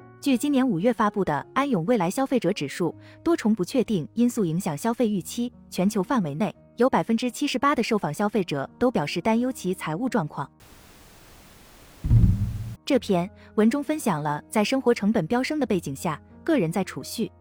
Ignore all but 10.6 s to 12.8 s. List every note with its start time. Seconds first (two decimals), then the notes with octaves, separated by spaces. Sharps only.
12.04 D3
12.10 A#2
12.16 F2
12.22 G2